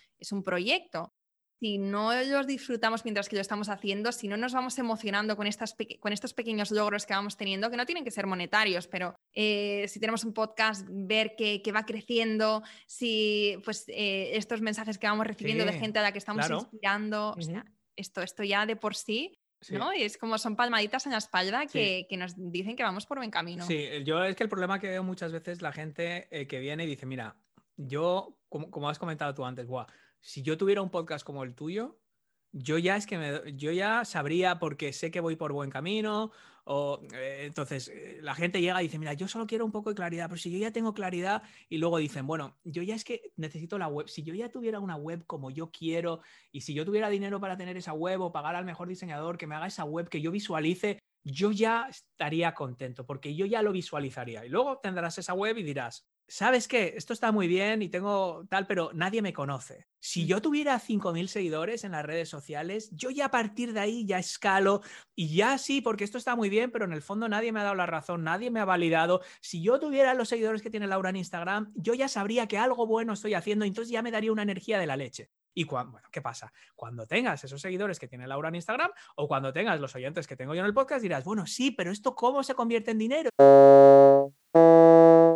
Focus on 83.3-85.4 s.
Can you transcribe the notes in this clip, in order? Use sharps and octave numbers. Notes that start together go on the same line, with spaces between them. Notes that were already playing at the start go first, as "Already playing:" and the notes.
C#3
E3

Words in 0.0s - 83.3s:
es un proyecto si no los disfrutamos mientras que lo estamos haciendo, si no nos vamos emocionando con, estas con estos pequeños logros que vamos teniendo, que no tienen que ser monetarios, pero eh, si tenemos un podcast, ver que, va creciendo, si pues eh, estos mensajes que vamos recibiendo de gente a la que estamos inspirando, o sea, esto, esto ya de por sí ¿no? Y es como son palmaditas en la espalda que, nos dicen que vamos por buen camino. Sí, yo es que el problema que veo muchas veces la gente eh, que viene y dice, mira, yo, como, como has comentado tú antes, guau, si yo tuviera un podcast como el tuyo, yo ya es que me, yo ya sabría porque sé que voy por buen camino o eh, entonces eh, la gente llega y dice mira yo solo quiero un poco de claridad pero si yo ya tengo claridad y luego dicen bueno yo ya es que necesito la web si yo ya tuviera una web como yo quiero y si yo tuviera dinero para tener esa web o pagar al mejor diseñador que me haga esa web que yo visualice yo ya estaría contento porque yo ya lo visualizaría y luego tendrás esa web y dirás ¿sabes qué? Esto está muy bien y tengo tal, pero nadie me conoce. Si yo tuviera 5.000 seguidores en las redes sociales, yo ya a partir de ahí ya escalo y ya sí, porque esto está muy bien, pero en el fondo nadie me ha dado la razón, nadie me ha validado. Si yo tuviera los seguidores que tiene Laura en Instagram, yo ya sabría que algo bueno estoy haciendo, entonces ya me daría una energía de la leche. Y cuando, bueno, ¿qué pasa? Cuando tengas esos seguidores que tiene Laura en Instagram o cuando tengas los oyentes que tengo yo en el podcast, dirás, bueno, sí, pero esto cómo se convierte en dinero,